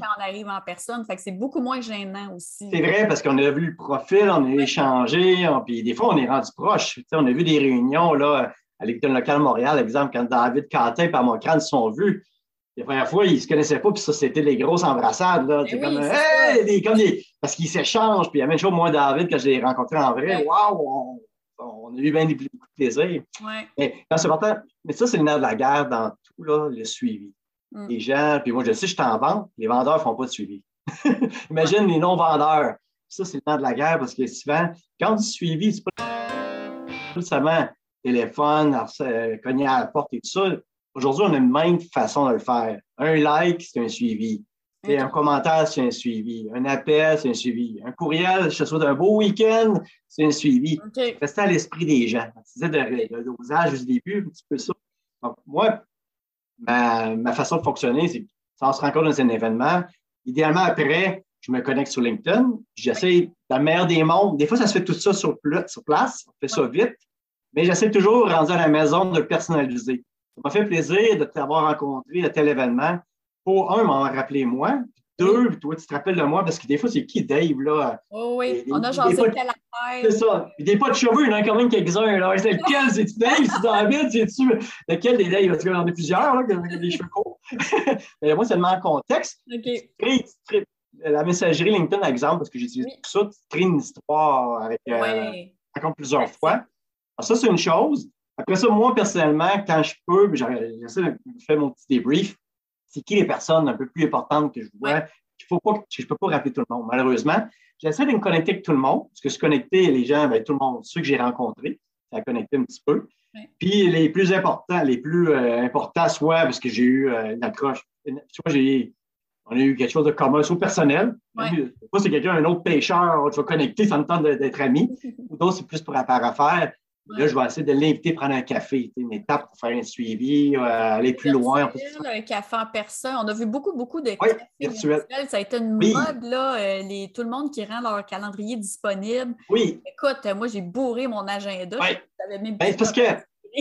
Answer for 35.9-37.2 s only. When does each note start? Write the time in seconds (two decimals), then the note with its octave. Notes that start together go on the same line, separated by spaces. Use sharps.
35.98 G#3 A#3 A#4 D5
36.29 E3 C4 D4 C5
36.89 F#2 D3 G5